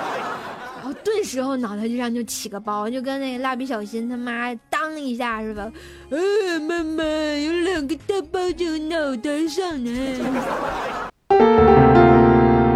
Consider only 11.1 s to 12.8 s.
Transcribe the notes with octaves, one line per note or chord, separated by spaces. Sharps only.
G4
A#3 A4
D2 A4
G4
C3
A#3 F4
A#3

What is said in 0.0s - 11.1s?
然后顿时后脑袋就上就起个包，就跟那个蜡笔小新他妈当一下是吧？哎，妈妈有两个大包在脑袋上呢。